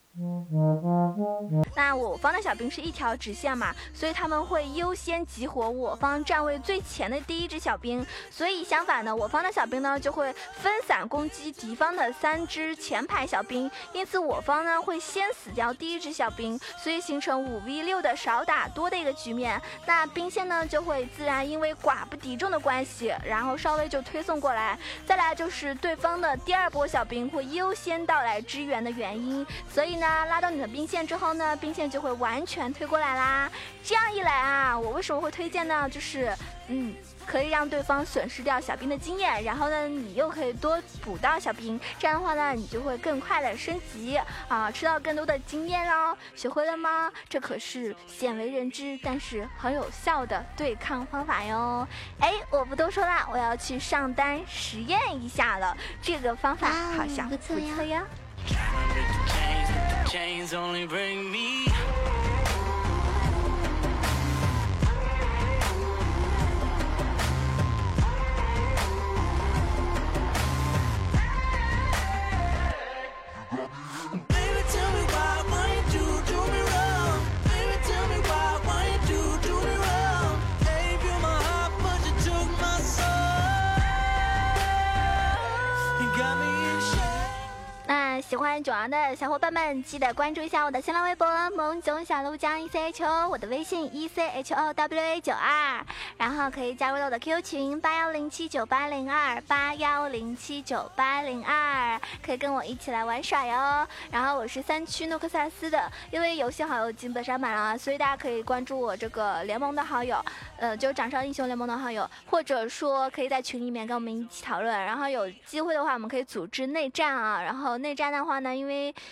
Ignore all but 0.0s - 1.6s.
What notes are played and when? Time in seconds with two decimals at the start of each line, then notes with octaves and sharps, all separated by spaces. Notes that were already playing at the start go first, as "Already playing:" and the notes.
0.15 F3
0.48 D#3
0.81 F3
1.15 G#3
1.48 D#3